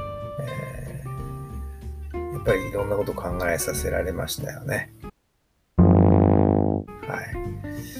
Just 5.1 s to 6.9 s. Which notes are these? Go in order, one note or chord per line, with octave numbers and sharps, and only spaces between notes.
G#1 F#2 F3